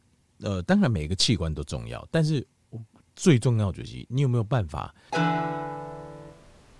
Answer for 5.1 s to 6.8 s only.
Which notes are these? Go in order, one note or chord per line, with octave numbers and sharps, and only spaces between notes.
D3 E3 A#4 B4 E5 G#5